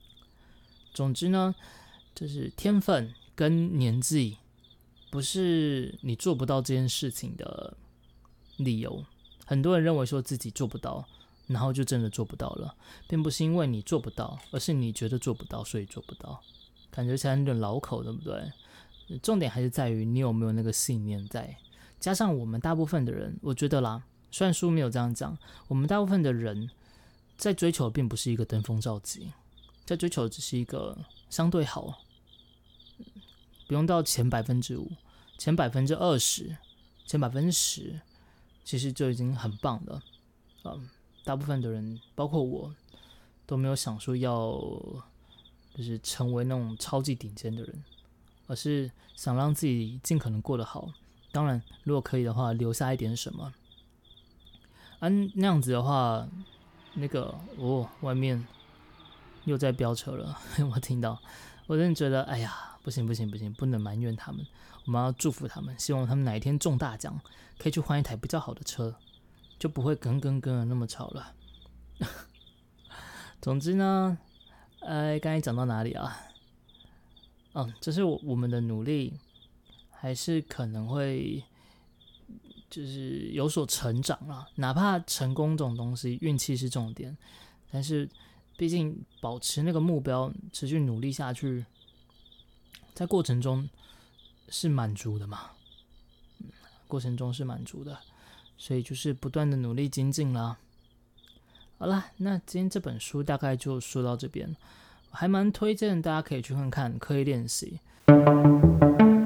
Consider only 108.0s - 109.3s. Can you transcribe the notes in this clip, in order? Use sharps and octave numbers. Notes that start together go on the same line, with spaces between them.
D3
D3
D3
E2
D3
A3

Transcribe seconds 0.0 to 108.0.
总之呢，就是天分跟年纪不是你做不到这件事情的理由。很多人认为说自己做不到，然后就真的做不到了，并不是因为你做不到，而是你觉得做不到，所以做不到。感觉起来有点老口，对不对？重点还是在于你有没有那个信念在，加上我们大部分的人，我觉得啦，虽然书没有这样讲，我们大部分的人在追求并不是一个登峰造极，在追求只是一个相对好，不用到前百分之五、前百分之二十、前百分之十，其实就已经很棒了。嗯，大部分的人，包括我，都没有想说要就是成为那种超级顶尖的人。而是想让自己尽可能过得好，当然，如果可以的话，留下一点什么。嗯，那样子的话，那个哦，外面又在飙车了，我听到，我真的觉得，哎呀，不行不行不行，不能埋怨他们，我们要祝福他们，希望他们哪一天中大奖，可以去换一台比较好的车，就不会跟跟跟的那么吵了。总之呢，呃，刚才讲到哪里啊？嗯，这是我我们的努力，还是可能会就是有所成长了。哪怕成功这种东西，运气是重点，但是毕竟保持那个目标，持续努力下去，在过程中是满足的嘛？过程中是满足的，所以就是不断的努力精进啦。好了，那今天这本书大概就说到这边。还蛮推荐大家可以去看看刻意练习，